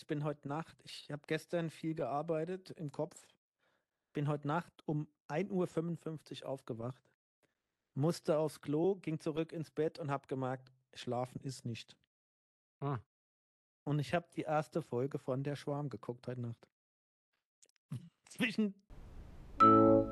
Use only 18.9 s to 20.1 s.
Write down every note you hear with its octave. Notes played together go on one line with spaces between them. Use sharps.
A2 C#4 E6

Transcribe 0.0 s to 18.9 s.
ich bin heute Nacht, ich habe gestern viel gearbeitet im Kopf, bin heute Nacht um 1.55 Uhr aufgewacht, musste aufs Klo, ging zurück ins Bett und habe gemerkt, schlafen ist nicht. Ah, Und ich habe die erste Folge von Der Schwarm geguckt heute Nacht. Zwischen